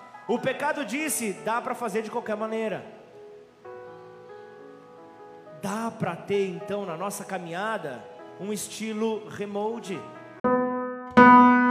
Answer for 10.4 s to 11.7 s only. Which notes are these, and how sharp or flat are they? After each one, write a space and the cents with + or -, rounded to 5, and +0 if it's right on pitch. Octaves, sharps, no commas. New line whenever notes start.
B3 +25
B3 +0